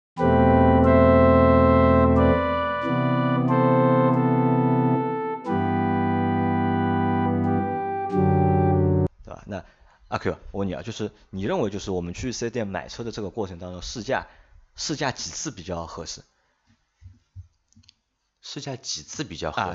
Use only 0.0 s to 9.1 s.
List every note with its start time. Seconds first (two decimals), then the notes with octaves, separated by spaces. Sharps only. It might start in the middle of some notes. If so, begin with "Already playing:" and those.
0.18 E2 B2 A3 C4 G4 B4
0.85 C5 E5
2.17 B4 D5
2.83 C3 E3 B3
3.49 A4 C5
4.14 A4
5.47 G2 E3 B3 G4 B4
7.45 G4
8.11 F#2 D3 F#3 G4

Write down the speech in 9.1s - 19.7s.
对吧？那 阿 Q，我问你啊，就是你认为就是我们去四 S 店买车的这个过程当中，试驾 试驾几次比较合适试驾几次比较合啊？